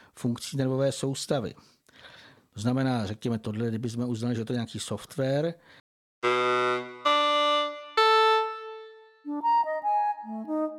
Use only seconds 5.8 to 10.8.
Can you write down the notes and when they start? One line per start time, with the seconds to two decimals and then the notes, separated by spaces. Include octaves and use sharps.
6.23 B2
7.06 D4
7.98 A4
9.26 D4
9.42 A#5
9.65 D#5
9.83 G#5
10.24 A3
10.46 D#4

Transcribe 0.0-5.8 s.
funkcí nervové soustavy. To znamená, řekněme tohle, kdybychom uznali, že to je nějaký software,